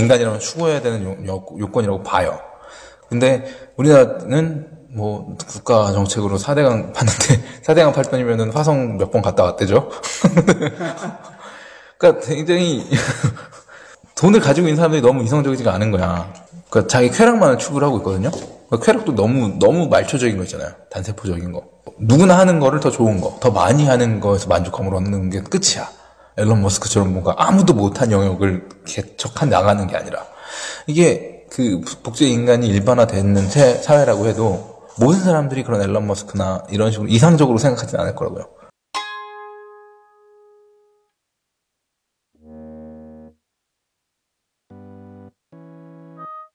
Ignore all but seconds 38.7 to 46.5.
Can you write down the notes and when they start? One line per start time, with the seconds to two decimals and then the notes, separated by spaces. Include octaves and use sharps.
38.95 G#4 C6
42.36 D#2
44.70 G2 B3
45.52 E3 C#4
46.18 D#5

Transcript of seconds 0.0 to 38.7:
인간이라면 추구해야 되는 요, 요건이라고 봐요. 근데 우리나라는 뭐 국가 정책으로 4대강 봤는데 4대강 팔 돈이면은 화성 몇번 갔다 왔대죠. 그러니까 굉장히 돈을 가지고 있는 사람들이 너무 이성적이지가 않은 거야. 그러니까 자기 쾌락만을 추구를 하고 있거든요. 그러니까 쾌락도 너무 너무 말초적인 거 있잖아요. 단세포적인 거. 누구나 하는 거를 더 좋은 거, 더 많이 하는 거에서 만족감을 얻는 게 끝이야. 앨런 머스크처럼 뭔가 아무도 못한 영역을 개척한 나가는 게 아니라 이게 그 복제 인간이 일반화되는 세- 사회라고 해도 모든 사람들이 그런 앨런 머스크나 이런 식으로 이상적으로 생각하진 않을 거라고요.